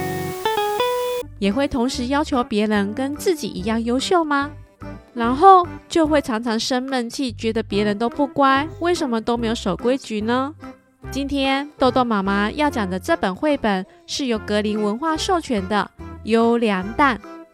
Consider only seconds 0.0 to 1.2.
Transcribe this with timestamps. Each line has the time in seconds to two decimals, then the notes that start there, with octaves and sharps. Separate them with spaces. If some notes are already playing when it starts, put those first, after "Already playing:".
Already playing: F#2 C#3 E3 F#4
0.45 A4
0.57 G#4
0.80 B4